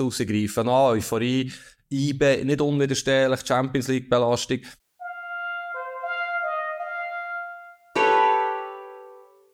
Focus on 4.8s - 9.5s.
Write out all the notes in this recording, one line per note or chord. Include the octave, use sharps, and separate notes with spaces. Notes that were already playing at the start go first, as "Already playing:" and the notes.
F5
C5
F5
D#5
F5
G4 A4 B4 C#5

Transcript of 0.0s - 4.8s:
aus, sie greifen an, Euphorie, IB, nicht unwiderstehlich, Champions League Belastung.